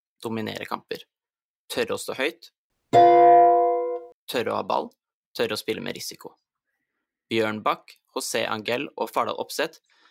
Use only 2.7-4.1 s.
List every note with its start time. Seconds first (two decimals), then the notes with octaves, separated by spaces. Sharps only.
2.93 F4 B4 F5